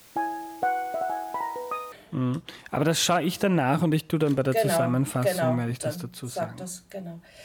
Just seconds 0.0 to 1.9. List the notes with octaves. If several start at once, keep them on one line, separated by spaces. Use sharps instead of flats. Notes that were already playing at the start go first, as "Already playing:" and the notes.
E4 G#5
B4 F#5
E5
F#5
E4 G#5
B5
A#5
B4
D#6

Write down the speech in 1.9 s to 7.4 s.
Mhm. Aber das schaue ich dann nach und ich tue dann bei der genau, Zusammenfassung, genau, werde ich das dazu sagen. Sag das, genau.